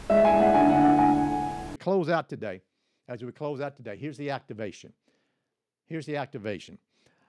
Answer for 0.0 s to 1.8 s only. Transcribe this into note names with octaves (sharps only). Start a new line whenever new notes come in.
G#3 E5
G#5
G#3
F#5
D3 G#5
F#5
D3
F#5
G#5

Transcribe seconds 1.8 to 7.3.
close out today, as we close out today, here's the activation. Here's the activation.